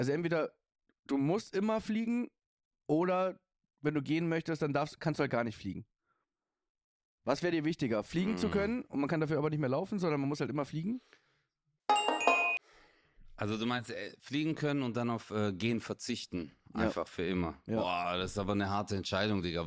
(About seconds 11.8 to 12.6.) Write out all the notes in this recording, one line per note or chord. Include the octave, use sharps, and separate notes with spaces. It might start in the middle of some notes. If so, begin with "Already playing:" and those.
G#4
F7
D#4
D#7
F4